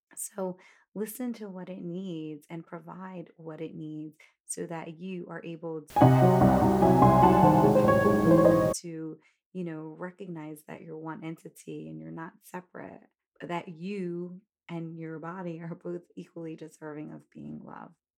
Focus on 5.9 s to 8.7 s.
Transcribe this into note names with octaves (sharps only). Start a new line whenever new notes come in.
G#5
C3 D#5 F#5
F#3
C2
C2
F#3 E5 G#5
C2 G#5 C6
F#3 F#5 A5
D#3 C5
G#3 C#5
C5
A1 C#5
G#3 C#5
E3
C5
C#5
E3 C5 D#5